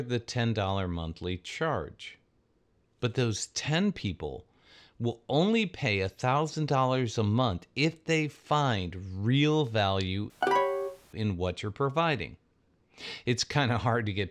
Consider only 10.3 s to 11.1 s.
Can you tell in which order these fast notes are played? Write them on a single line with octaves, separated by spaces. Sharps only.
F#5 G4 B5 C#5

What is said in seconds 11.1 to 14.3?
in what you're providing. It's kind of hard to get